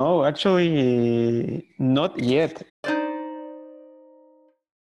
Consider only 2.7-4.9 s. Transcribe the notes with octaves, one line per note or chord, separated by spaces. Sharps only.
D#4 C5 D5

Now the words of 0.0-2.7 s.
no, actually, not yet.